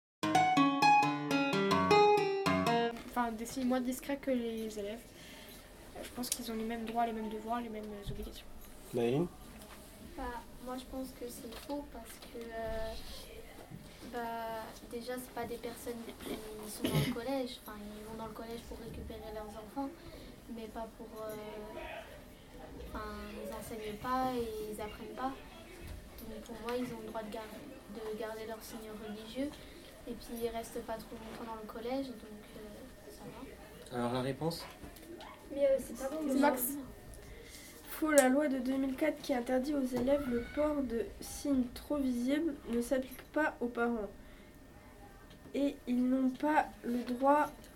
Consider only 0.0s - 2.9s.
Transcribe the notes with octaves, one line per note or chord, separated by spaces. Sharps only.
G#2
F#5
C#4
G#5
D3
C#4
G3
F#2
G#4
G4
F#2
A#3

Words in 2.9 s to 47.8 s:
enfin des signes moins discrets que les élèves. Euh, Je pense qu'ils ont les mêmes droits, les mêmes devoirs, les mêmes obligations. Maëline Bah, moi je pense que c'est faux parce que euh, bah, déjà c'est pas des personnes qui sont dans le collège, enfin ils vont dans le collège pour récupérer leurs enfants, mais pas pour... euh, Enfin ils enseignent pas et ils apprennent pas. Donc pour moi ils ont le droit de garder, de garder leurs signes religieux et puis ils restent pas trop longtemps dans le collège donc euh, ça va. Alors, la réponse? Mais euh, c'est pas bon. C'est Max. Faux, la loi de 2004 qui interdit aux élèves le port de signes trop visibles ne s'applique pas aux parents. Et ils n'ont pas le droit,